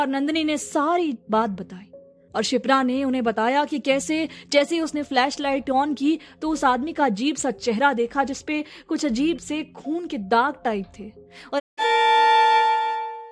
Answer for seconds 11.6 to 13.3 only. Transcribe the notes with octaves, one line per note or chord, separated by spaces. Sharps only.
A#4 A5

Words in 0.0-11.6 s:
और नंदिनी ने सारी बात बताई। और शिप्रा ने उन्हें बताया कि कैसे, जैसे उसने फ्लैश लाइट ऑन की तो उस आदमी का अजीब सा चेहरा देखा जिसपे कुछ अजीब से खून के दाग टाइप थे। और